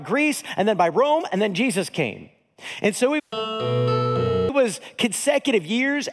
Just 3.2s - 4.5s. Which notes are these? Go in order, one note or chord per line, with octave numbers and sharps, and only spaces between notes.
A3
B2
A4
F#2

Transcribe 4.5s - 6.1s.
was consecutive years